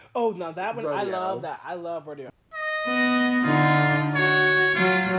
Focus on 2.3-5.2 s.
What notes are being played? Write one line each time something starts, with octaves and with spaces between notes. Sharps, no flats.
D#5
B3
D3 D#4 F4
F#4 C#5
F#3 F4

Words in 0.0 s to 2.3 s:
oh no, that one I love that. I love rodeo.